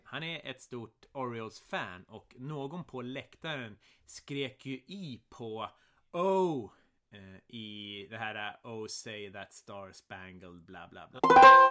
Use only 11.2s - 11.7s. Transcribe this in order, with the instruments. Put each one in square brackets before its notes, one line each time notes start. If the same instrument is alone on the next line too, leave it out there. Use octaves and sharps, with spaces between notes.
[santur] C6
B4
G5
C5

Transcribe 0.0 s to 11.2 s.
Han är ett stort Orioles-fan och någon på läktaren skrek ju i på Oh! I det här Oh say that star spangled bla bla bla.